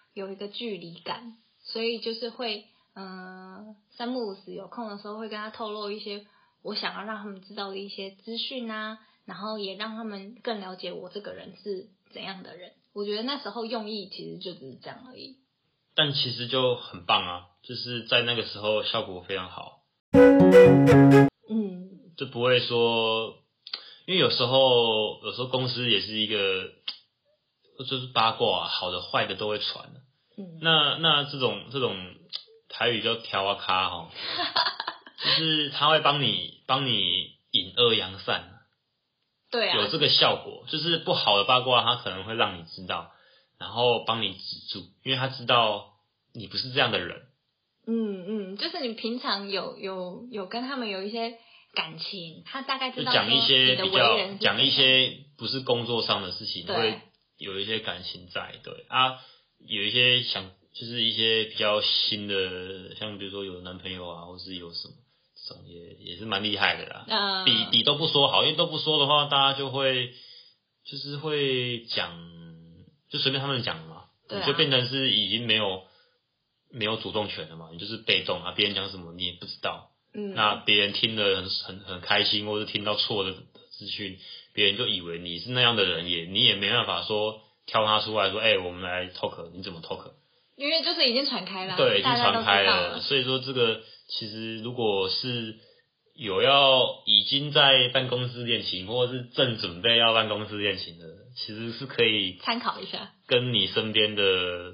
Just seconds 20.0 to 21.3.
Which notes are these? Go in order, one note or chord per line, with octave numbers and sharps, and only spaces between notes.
C#4 B4
F#3
B4
C#3
B4
C#3 G#4
G#4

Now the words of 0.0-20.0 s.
有一个距离感，所以就是会嗯、呃三不五时有空的时候会跟他透露一些我想要让他们知道的一些资讯啊，然后也让他们更了解我这个人是怎样的人。我觉得那时候用意其实就只是这样而已。但其实就很棒啊，就是在那个时候效果非常好。